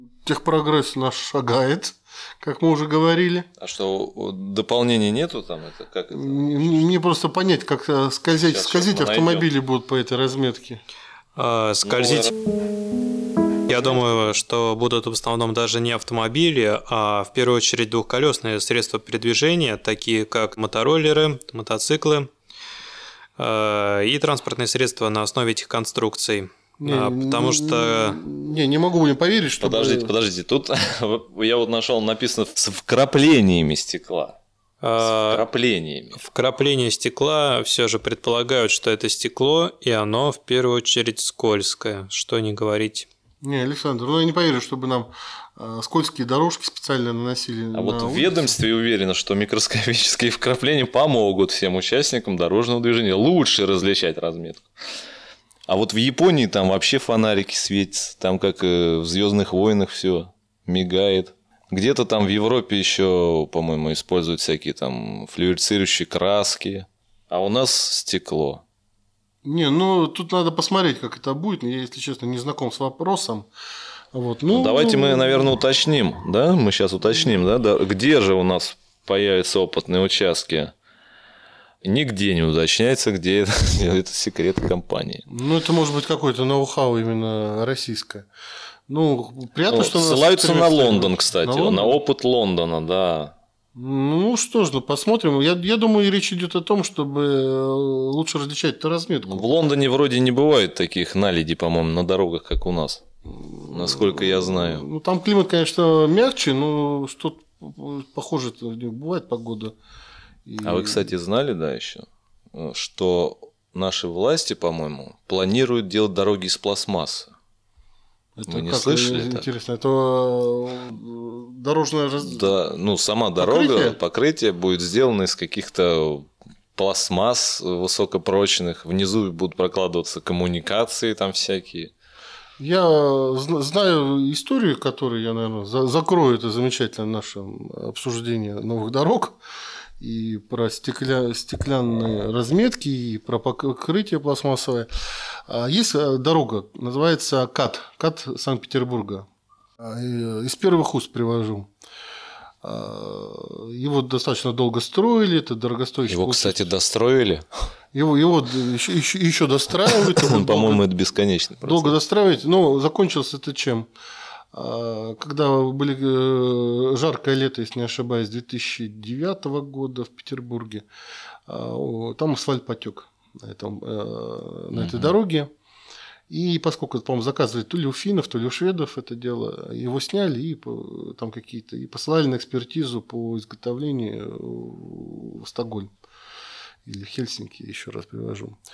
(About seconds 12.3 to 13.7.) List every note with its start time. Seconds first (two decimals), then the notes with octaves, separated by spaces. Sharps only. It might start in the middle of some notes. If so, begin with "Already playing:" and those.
Already playing: A3
12.46 G#3
12.92 B3
13.37 G#3 E4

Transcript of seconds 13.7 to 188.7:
я думаю, что будут в основном даже не автомобили, а в первую очередь двухколесные средства передвижения, такие как мотороллеры, мотоциклы э, и транспортные средства на основе этих конструкций. Не, а, потому что... Не, не могу не поверить, что... Подождите, подождите. Тут я вот нашел написано с вкраплениями стекла. С а, вкраплениями. Вкрапление стекла все же предполагают, что это стекло, и оно в первую очередь скользкое, что не говорить. Не, Александр, ну я не поверю, чтобы нам э, скользкие дорожки специально наносили. А на вот в ведомстве уверено, что микроскопические вкрапления помогут всем участникам дорожного движения лучше различать разметку. А вот в Японии там вообще фонарики светятся, там как э, в Звездных войнах все мигает. Где-то там в Европе еще, по-моему, используют всякие там флюорицирующие краски, а у нас стекло. Не, ну тут надо посмотреть, как это будет. Я, если честно, не знаком с вопросом. Вот, ну, ну, давайте мы, наверное, уточним, да? Мы сейчас уточним, да? Где же у нас появятся опытные участки? Нигде не уточняется, где это, секрет компании. Ну, это может быть какой-то ноу-хау именно российское. Ну, приятно, ну, что Ссылаются на Лондон, кстати, на, Лондон? на опыт Лондона, да. Ну что ж, ну посмотрим. Я, я думаю, речь идет о том, чтобы э, лучше различать эту разметку. В Лондоне вроде не бывает таких наледей, по-моему, на дорогах, как у нас. Насколько я знаю. Ну, там климат, конечно, мягче, но что похоже бывает погода. И... А вы, кстати, знали, да, еще, что наши власти, по-моему, планируют делать дороги из пластмассы? Это Вы не слышали? Интересно, это э, дорожная Да, ну сама дорога, покрытие, покрытие будет сделано из каких-то пластмасс высокопрочных, внизу будут прокладываться коммуникации там всякие. Я знаю историю, которую я, наверное, закрою это замечательное наше обсуждение новых дорог и про стекля... стеклянные разметки, и про покрытие пластмассовое. А есть э, дорога, называется КАТ, КАТ Санкт-Петербурга. А, э, из первых уст привожу. А, его достаточно долго строили, это дорогостоящий. Его, кстати, достроили. Его, его еще, еще, еще достраивают. По-моему, это бесконечно. Долго достраивать, но закончился это чем? А, когда были э, жаркое лето, если не ошибаюсь, 2009 года в Петербурге, а, там асфальт потек на, этом, э, на этой дороге. И поскольку, по-моему, заказывали то ли у финнов, то ли у шведов это дело, его сняли и там какие-то и посылали на экспертизу по изготовлению в Стокгольм или Хельсинки, еще раз привожу.